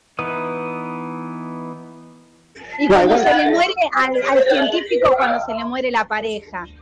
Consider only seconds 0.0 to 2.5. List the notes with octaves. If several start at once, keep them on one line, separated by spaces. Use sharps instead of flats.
E3 B3 D#4 B4 D#6